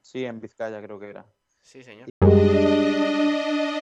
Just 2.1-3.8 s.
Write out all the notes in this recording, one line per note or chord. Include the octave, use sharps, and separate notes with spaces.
F#2 G3 G#3 D4 D#5